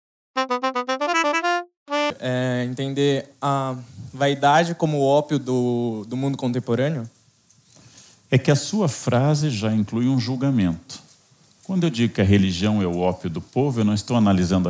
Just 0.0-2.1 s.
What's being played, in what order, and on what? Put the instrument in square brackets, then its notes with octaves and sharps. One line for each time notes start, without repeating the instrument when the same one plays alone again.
[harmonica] C4
B3
C4
B3
C4
D4
F4
E4
D4
E4
F4
D4